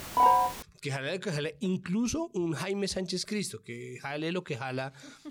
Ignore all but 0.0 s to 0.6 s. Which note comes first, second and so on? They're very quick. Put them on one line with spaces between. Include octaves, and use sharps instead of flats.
B5 F#5 A#5 C5